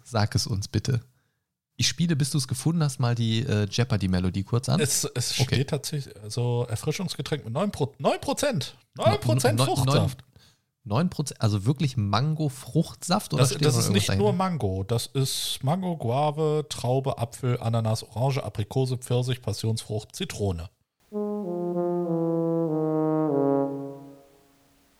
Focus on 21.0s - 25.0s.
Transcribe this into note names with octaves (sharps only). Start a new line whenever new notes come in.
G#3
F3
F3
E3
D#3
C#3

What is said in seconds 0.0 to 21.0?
Sag es uns bitte. Ich spiele, bis du es gefunden hast, mal die äh, Jeopardy-Melodie kurz an. Es, es Okay. steht tatsächlich so Erfrischungsgetränk mit 9%. Pro, 9%, 9% Neun- Fruchtsaft. 9%, also wirklich Mango-Fruchtsaft? oder Das, das ist nicht nur dahinter? Mango. Das ist Mango, Guave, Traube, Apfel, Ananas, Orange, Aprikose, Pfirsich, Passionsfrucht, Zitrone.